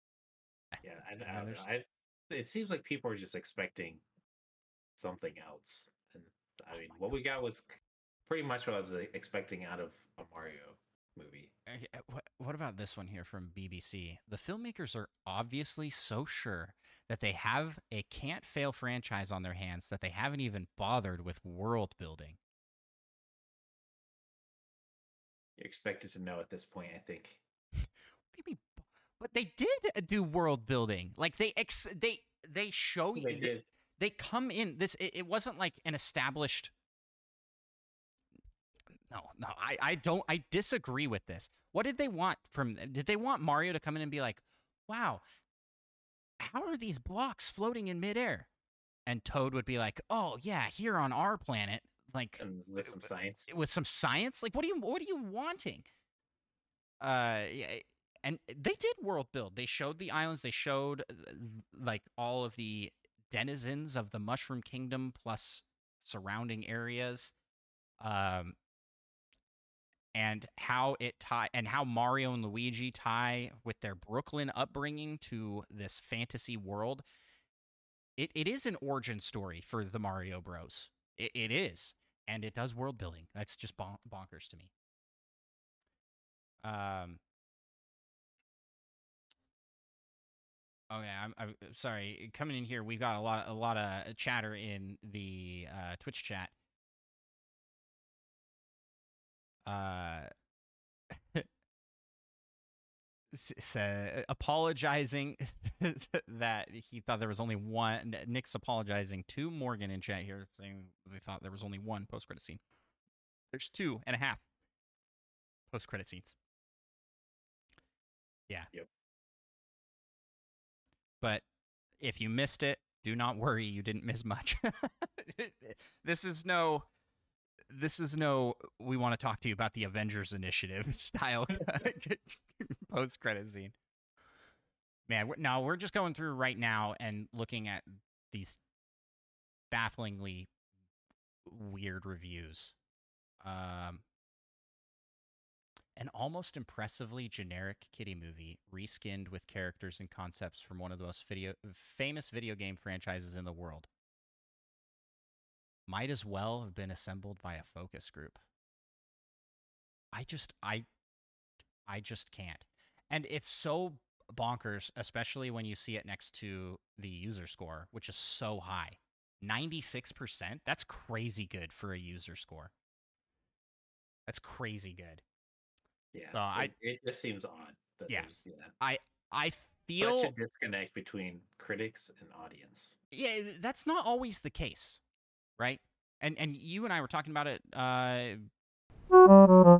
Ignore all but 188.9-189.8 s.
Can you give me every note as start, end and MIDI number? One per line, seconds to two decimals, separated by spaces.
189.12 189.26 66
189.28 189.44 55
189.47 189.61 54
189.64 189.74 53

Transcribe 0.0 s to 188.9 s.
Yeah, I, I, I, it seems like people are just expecting something else. And I oh mean, what gosh. we got was pretty much what I was uh, expecting out of a Mario movie. What, what about this one here from BBC? The filmmakers are obviously so sure that they have a can't fail franchise on their hands that they haven't even bothered with world building. You're expected to know at this point, I think. what do you mean? But they did uh, do world building. Like they ex- they they show you. They, they, they, come in this. It, it wasn't like an established no, no, I, I don't. I disagree with this. What did they want from? Did they want Mario to come in and be like, "Wow, how are these blocks floating in midair?" And Toad would be like, "Oh yeah, here on our planet, like and with some science, with some science. Like, what are you, what are you wanting?" Uh, yeah, and they did world build. They showed the islands. They showed like all of the denizens of the Mushroom Kingdom plus surrounding areas. Um, and how it tie and how Mario and Luigi tie with their Brooklyn upbringing to this fantasy world. It it is an origin story for the Mario Bros. It, it is, and it does world building. That's just bon- bonkers to me. Um. Okay, I'm, I'm sorry. Coming in here, we've got a lot, a lot of chatter in the uh, Twitch chat uh, Uh, apologizing that he thought there was only one. Nick's apologizing to Morgan in chat here, saying they thought there was only one post credit scene. There's two and a half post credit scenes. Yeah. Yep. But if you missed it, do not worry, you didn't miss much. this is no this is no we want to talk to you about the Avengers Initiative style post credit scene. Man, we're, now we're just going through right now and looking at these bafflingly weird reviews. Um, an almost impressively generic kitty movie reskinned with characters and concepts from one of the most video famous video game franchises in the world might as well have been assembled by a focus group. I just I I just can't. And it's so bonkers, especially when you see it next to the user score, which is so high. 96%. That's crazy good for a user score. That's crazy good. Yeah. So it, I it just seems odd yeah, yeah. I I feel such a disconnect between critics and audience. Yeah, that's not always the case right? And and you and I were talking about it uh,